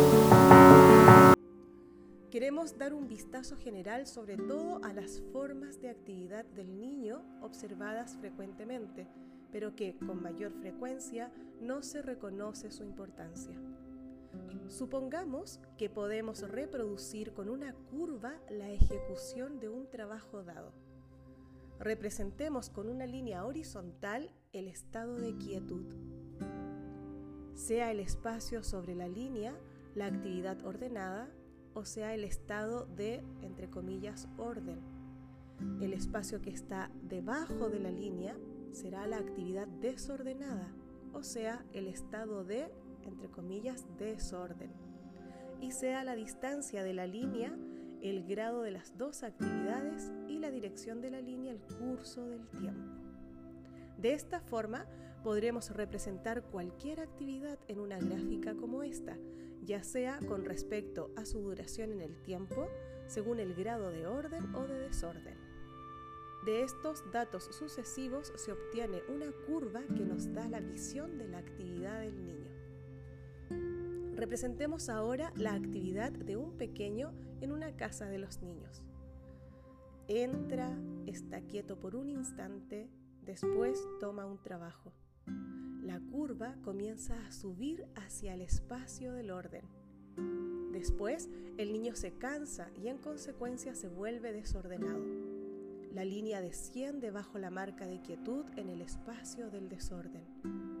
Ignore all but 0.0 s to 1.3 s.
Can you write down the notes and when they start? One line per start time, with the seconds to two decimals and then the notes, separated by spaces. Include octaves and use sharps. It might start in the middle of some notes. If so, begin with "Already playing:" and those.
Already playing: F#2 D3
0.12 A3
0.32 F#2
0.51 F#2
0.71 D3
0.89 A3
1.08 F#2